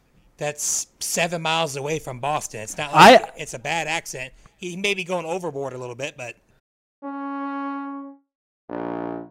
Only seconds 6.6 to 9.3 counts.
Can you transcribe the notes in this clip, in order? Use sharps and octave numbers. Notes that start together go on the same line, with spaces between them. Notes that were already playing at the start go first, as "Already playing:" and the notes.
C#4
A#1